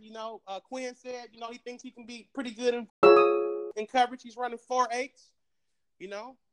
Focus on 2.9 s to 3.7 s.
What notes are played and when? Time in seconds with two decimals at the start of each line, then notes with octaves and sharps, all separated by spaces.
3.03 F4 G#4 C#5 E6
3.17 D#6